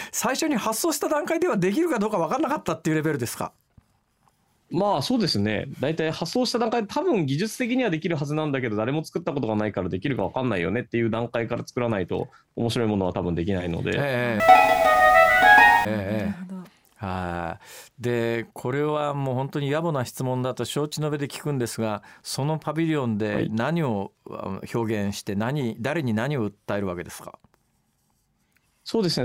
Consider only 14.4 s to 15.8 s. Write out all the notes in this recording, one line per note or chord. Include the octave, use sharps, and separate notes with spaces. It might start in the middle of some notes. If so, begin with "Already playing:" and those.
Already playing: E5
F#5
G#5
E5
E5
D#5 F#5
D#5
E5
F#5
F#5 G#5
G#5 A#5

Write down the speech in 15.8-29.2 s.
え。なるほどはい。で、これはもう本当に野暮な質問だと承知の上で聞くんですが、そのパビリオンはでい何をあ表現して何、誰に何を訴えるわけですか？そうですね。